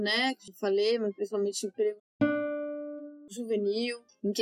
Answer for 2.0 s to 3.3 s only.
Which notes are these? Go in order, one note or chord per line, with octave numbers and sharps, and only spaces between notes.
D4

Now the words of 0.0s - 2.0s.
né, que eu falei, mas principalmente emprego